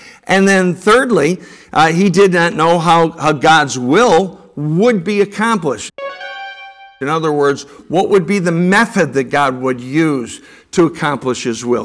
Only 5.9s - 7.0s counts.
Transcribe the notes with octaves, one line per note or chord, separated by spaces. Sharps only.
C#5
F#5
G5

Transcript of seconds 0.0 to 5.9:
And then thirdly, uh, he did not know how, how God's will would be accomplished.